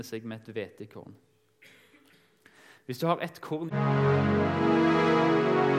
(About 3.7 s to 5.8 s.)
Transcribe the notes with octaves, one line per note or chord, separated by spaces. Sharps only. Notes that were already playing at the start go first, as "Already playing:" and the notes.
Already playing: F#2 C#3 G#3
E3 A#3 E4 G#4
C#3 F#3 C#4 F#4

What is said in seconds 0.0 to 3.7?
seg med et hvetekorn. Hvis du har ett korn